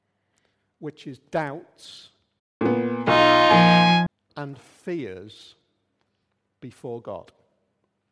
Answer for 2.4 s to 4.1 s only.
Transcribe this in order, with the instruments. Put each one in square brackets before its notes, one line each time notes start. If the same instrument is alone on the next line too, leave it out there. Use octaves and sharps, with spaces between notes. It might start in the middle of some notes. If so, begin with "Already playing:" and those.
[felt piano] A#2 B3
[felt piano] B1 [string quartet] D#4 F4
[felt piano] A#2 [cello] F3 [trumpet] G#5